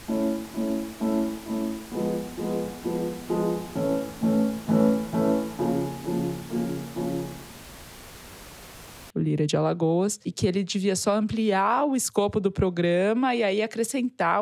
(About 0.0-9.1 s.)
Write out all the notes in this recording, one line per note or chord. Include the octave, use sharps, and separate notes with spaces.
A3 C#4 E4
A3 C#4 E4
A3 C#4 E4
A3 C#4 E4
F3 G#3 B3
F3 G#3 B3
F3 G#3 B3
F3 G#3 B3
A2 E3 A3 C#4
A2 E3 A3 C#4
A2 E3 A3 C#4
A2 E3 A3 C#4
C#3 F3 A#3
C#3 F3 A#3
C#3 F3 A#3
C#3 F3 A#3